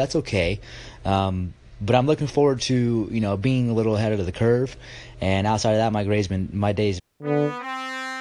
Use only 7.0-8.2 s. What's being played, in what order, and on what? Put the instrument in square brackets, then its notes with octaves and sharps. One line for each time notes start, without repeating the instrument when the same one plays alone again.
[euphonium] D3 [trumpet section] B3
[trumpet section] C4